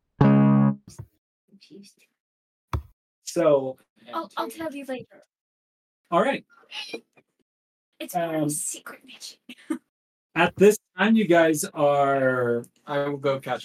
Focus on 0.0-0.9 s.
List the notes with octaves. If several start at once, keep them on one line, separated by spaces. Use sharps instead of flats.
C#3 G#3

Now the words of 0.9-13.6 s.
so confused. so I'll, I'll tell you later. all right. It's part Um, a secret mission. At this time, you guys are I will go catch